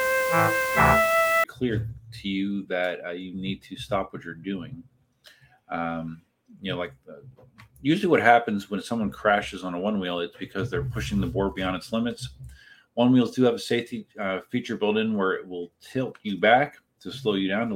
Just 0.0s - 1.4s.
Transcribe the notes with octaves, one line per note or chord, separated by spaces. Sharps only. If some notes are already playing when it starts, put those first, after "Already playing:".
Already playing: C5
E3
A2
D2 C3 E3 E5